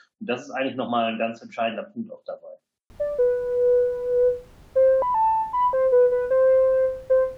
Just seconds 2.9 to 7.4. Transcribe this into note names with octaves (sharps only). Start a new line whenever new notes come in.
D5
B4
C5
B5
A5
B5
C5
B4
B4
C5
C5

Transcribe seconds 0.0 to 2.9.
Und das ist eigentlich nochmal ein ganz entscheidender Punkt auch dabei.